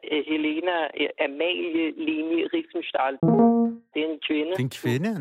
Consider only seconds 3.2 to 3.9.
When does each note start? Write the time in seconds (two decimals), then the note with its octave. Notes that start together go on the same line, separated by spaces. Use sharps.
3.23 E3
3.28 A#3
3.34 G#4
3.39 A#3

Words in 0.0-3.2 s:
uh, Helena uh, Amalie Leni Riefenstahl.